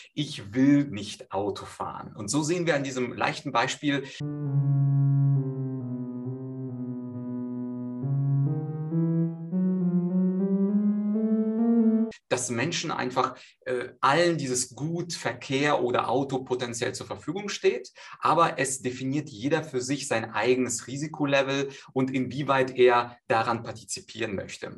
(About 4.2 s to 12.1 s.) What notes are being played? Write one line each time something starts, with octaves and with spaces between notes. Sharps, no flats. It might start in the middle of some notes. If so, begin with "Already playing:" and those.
Already playing: D3
C#3
C3
B2
C3
B2
B2
C#3
D#3
E3
F#3
F3
F#3
G3
G#3
A3
A#3
A3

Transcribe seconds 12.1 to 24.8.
dass Menschen einfach äh, allen dieses Gut, Verkehr oder Auto potenziell zur Verfügung steht. Aber es definiert jeder für sich sein eigenes Risikolevel und inwieweit er daran partizipieren möchte.